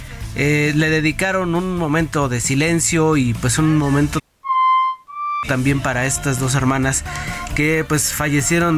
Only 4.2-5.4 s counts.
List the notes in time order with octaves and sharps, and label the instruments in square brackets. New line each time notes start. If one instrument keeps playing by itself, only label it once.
[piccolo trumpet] C6
D6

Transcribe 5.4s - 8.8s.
también para estas dos hermanas que pues fallecieron